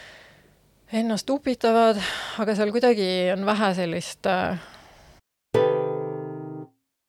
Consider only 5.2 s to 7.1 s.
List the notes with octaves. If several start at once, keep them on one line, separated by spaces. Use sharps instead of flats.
C3 D#3 G4 A4 B4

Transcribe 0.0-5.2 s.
ennast upitavad, aga seal kuidagi on vähe sellist äh,